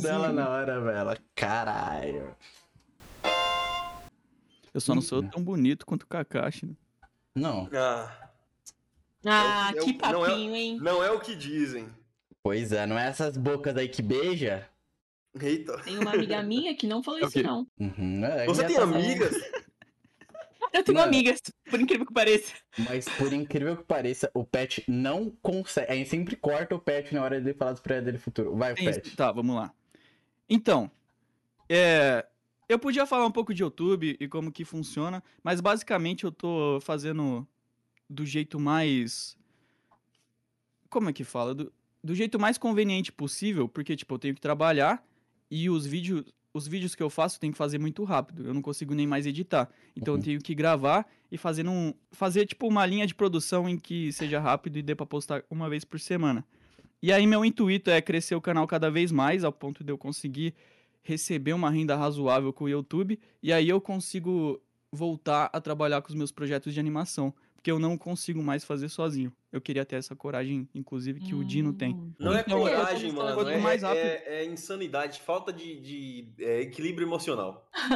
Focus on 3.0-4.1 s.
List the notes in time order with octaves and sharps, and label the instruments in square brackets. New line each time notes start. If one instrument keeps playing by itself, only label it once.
[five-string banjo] A4 C5 D#5 [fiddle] F5 [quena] C6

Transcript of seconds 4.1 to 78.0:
Eu só não sou tão bonito quanto o Kakashi, né? Não, Ah, Ah, É o- que é o- não é- papinho, hein? não é o que dizem. pois é, não é essas bocas aí que beija? Eita. Tem uma amiga minha que não falou É o isso, não. Uhum, é, Você tem amigas? Eu tenho Mano. amigas, por incrível que pareça. Mas por incrível que pareça, o Pet não consegue. A gente sempre corta o Pet na hora de falar dos projetos dele futuro. Vai, Tem- Pet. Tá, vamos lá. Então, é, eu podia falar um pouco de YouTube e como que funciona, mas basicamente eu tô fazendo do jeito mais. Como é que fala? Do, do jeito mais conveniente possível, porque, tipo, eu tenho que trabalhar e os vídeos. Os vídeos que eu faço tenho que fazer muito rápido. Eu não consigo nem mais editar. Então Uhum. eu tenho que gravar e fazer um. Fazer, tipo, uma linha de produção em que seja rápido e dê pra postar uma vez por semana. E aí meu intuito é crescer o canal cada vez mais, ao ponto de eu conseguir receber uma renda razoável com o YouTube, e aí eu consigo voltar a trabalhar com os meus projetos de animação, porque eu não consigo mais fazer sozinho. Eu queria ter essa coragem, inclusive, que o Dino tem. Hum. Não é Então, coragem, mano. É, mais rápido- é- é insanidade, falta de, de, é, equilíbrio emocional.